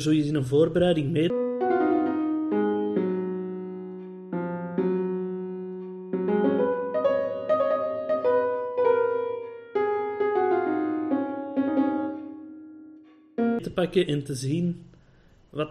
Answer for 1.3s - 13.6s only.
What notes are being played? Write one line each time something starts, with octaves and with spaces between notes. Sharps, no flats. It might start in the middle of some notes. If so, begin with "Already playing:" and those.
Already playing: B3
F#4
F4
D#4
F4
D#4
G#3
F#3
F3
F#3
F#3
G#3
C#4
B4
D#5
C#5
D#5
C#5
D#5
D#5
B4
B4
A#4
G#4
G#4
F#4
F4
D#4
C#4
C#4
D#4
C#4
A#3